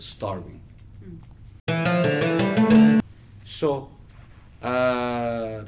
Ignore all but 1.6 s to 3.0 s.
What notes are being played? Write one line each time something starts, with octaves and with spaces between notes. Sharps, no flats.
E3
F3
D3
E3
G3
A3
E3
D3